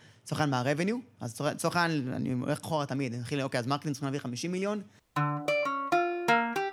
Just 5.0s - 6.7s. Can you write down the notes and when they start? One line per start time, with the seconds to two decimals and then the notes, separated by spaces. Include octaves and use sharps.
5.16 D3
5.48 D5
5.65 C#4
5.92 F4
6.28 A#3
6.56 G4